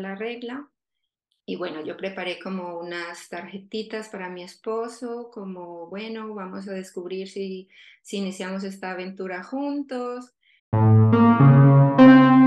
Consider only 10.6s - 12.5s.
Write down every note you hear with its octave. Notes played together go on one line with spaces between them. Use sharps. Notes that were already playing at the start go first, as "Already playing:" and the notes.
A2
A#3
C#3
C4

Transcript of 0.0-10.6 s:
la regla. Y bueno, yo preparé como unas tarjetitas para mi esposo, como bueno, vamos a descubrir si, si iniciamos esta aventura juntos